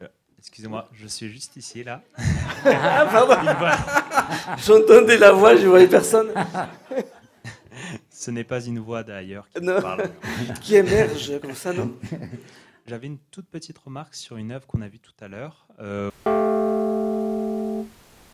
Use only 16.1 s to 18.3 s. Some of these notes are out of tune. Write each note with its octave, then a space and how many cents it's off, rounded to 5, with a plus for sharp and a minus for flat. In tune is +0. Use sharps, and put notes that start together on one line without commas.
A3 -15 G4 +0 F5 +0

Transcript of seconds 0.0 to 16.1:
Excusez-moi, je suis juste ici, là. ah, pardon. J'entendais la voix, je ne voyais personne. Ce n'est pas une voix d'ailleurs qui, qui émerge comme ça, non J'avais une toute petite remarque sur une œuvre qu'on a vue tout à l'heure, euh,